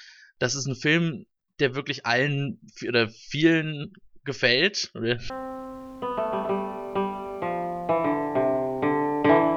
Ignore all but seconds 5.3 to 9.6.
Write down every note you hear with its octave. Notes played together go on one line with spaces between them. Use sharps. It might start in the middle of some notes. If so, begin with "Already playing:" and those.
Already playing: C4
B3
A3
G3
G3 A3
G3
F3
E3
D3
C3
D3
D3 E3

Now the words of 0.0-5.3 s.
das ist ein Film, der wirklich allen oder vielen gefällt